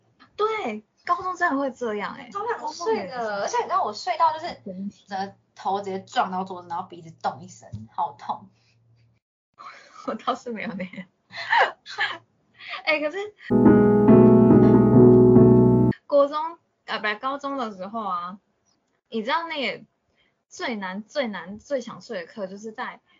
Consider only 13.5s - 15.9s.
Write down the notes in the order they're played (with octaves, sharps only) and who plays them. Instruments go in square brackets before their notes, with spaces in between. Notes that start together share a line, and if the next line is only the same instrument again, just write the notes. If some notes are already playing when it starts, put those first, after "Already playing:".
Already playing: [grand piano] B1 B2 F#3 B3 F#4 [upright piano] G#3 A3
[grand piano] B1 [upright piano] G#3
[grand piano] B2 F#3 B3 F#4 [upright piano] A3
[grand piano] B1 [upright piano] G#3
[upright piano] A3
G#3
[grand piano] B2 F#3 B3 F#4 [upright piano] A3
[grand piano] B1 [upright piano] A3